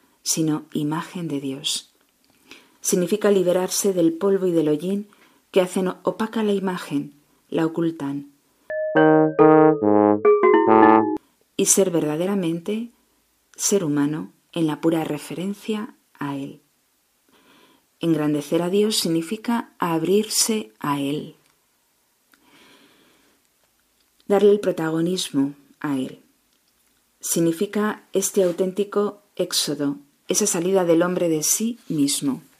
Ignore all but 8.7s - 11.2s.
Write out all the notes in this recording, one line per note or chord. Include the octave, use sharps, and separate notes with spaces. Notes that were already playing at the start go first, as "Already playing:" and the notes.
Already playing: D#5
D#3 C#5
D#3 A4
G#2
G#4
F#4
E4
A2
D#4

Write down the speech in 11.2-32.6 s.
y ser verdaderamente ser humano en la pura referencia a Él. Engrandecer a Dios significa abrirse a Él, darle el protagonismo a Él. Significa este auténtico éxodo, esa salida del hombre de sí mismo,